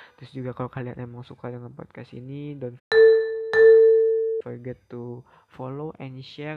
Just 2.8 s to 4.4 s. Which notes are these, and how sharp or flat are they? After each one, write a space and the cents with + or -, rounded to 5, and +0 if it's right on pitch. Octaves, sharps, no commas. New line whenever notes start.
A4 +25
A4 +30